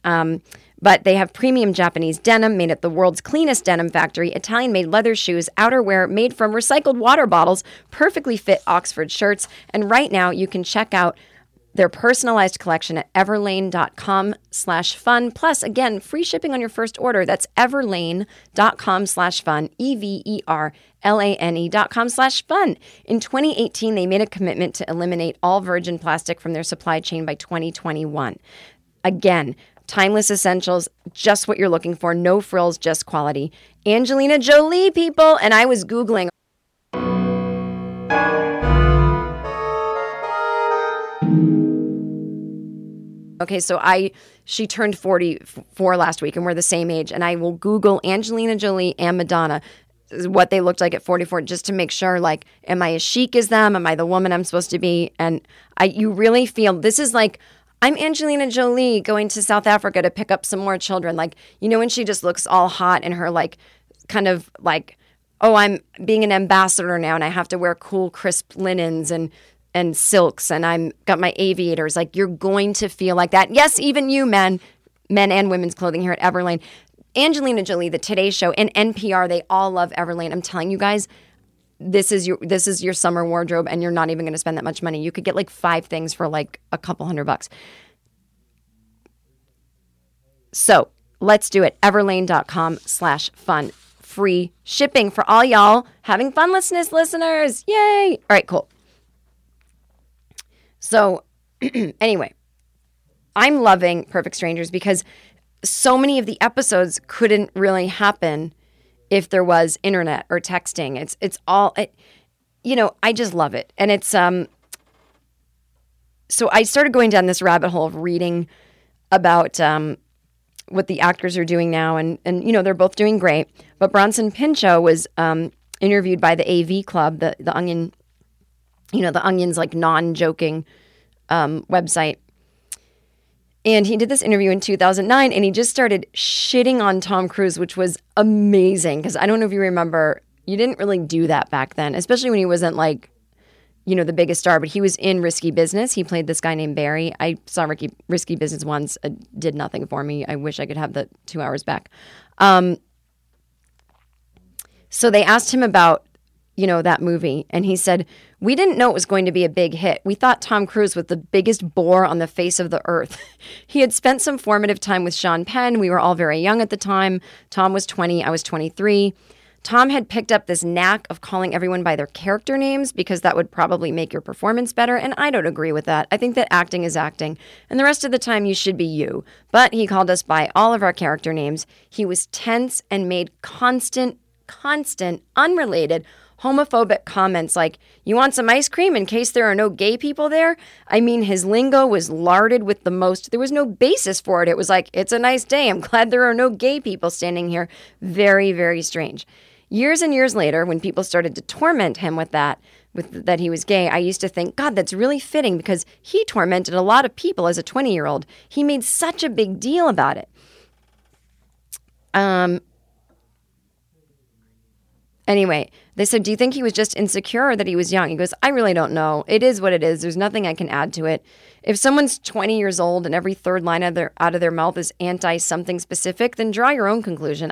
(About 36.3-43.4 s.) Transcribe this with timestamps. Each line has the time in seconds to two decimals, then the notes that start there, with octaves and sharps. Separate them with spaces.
36.94 B1 F#2 B4 C#6
38.10 D#3 D4 G#5 B5 C#6
38.62 B1 D3 E3 B3 F4
39.44 A4 C#5 D#5
39.96 C#5 F5 A#5
40.22 G#4 A#4 D#5
40.70 A4 G5 D#6
41.22 D#3 E3 G#3 B3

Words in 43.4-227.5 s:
Okay, so I she turned 44 last week, and we're the same age. And I will Google Angelina Jolie and Madonna, what they looked like at 44, just to make sure. Like, am I as chic as them? Am I the woman I'm supposed to be? And I, you really feel this is like. I'm Angelina Jolie going to South Africa to pick up some more children. Like, you know, when she just looks all hot in her, like, kind of like oh, I'm being an ambassador now and I have to wear cool, crisp linens and and silks and I'm got my aviators. Like you're going to feel like that. Yes, even you, men, men and women's clothing here at Everlane. Angelina Jolie, the Today Show, and NPR, they all love Everlane. I'm telling you guys, this is your this is your summer wardrobe, and you're not even going to spend that much money. You could get like five things for like a couple hundred bucks. So let's do it. Everlane.com slash fun free shipping for all y'all having fun funlessness listeners. Yay! All right, cool. So, anyway, I'm loving Perfect Strangers because so many of the episodes couldn't really happen if there was internet or texting. It's it's all it, you know, I just love it. And it's um so I started going down this rabbit hole of reading about um what the actors are doing now, and and you know they're both doing great. But Bronson Pinchot was um, interviewed by the AV Club, the the Onion, you know the Onion's like non-joking um, website, and he did this interview in 2009, and he just started shitting on Tom Cruise, which was amazing because I don't know if you remember, you didn't really do that back then, especially when he wasn't like you know, the biggest star, but he was in Risky Business. He played this guy named Barry. I saw Ricky, Risky Business once. It did nothing for me. I wish I could have the two hours back. Um, so they asked him about, you know, that movie, and he said, We didn't know it was going to be a big hit. We thought Tom Cruise was the biggest bore on the face of the earth. he had spent some formative time with Sean Penn. We were all very young at the time. Tom was 20, I was 23. Tom had picked up this knack of calling everyone by their character names because that would probably make your performance better, and I don't agree with that. I think that acting is acting, and the rest of the time you should be you. But he called us by all of our character names. He was tense and made constant, constant, unrelated, homophobic comments like, You want some ice cream in case there are no gay people there? I mean, his lingo was larded with the most, there was no basis for it. It was like, It's a nice day. I'm glad there are no gay people standing here. Very, very strange. Years and years later, when people started to torment him with that, with that he was gay, I used to think, God, that's really fitting because he tormented a lot of people as a 20 year old. He made such a big deal about it. Um, Anyway, they said, Do you think he was just insecure or that he was young? He goes, I really don't know. It is what it is. There's nothing I can add to it. If someone's 20 years old and every third line of their, out of their mouth is anti something specific, then draw your own conclusion.